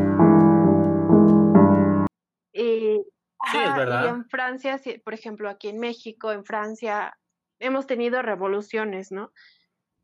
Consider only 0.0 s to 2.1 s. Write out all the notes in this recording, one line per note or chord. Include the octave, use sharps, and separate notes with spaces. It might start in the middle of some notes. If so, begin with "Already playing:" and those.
Already playing: G2 E3
E3 G#3
G2
E3 G#3
G2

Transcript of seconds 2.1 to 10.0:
y, sí, es verdad. y en Francia por ejemplo aquí en México en Francia hemos tenido revoluciones no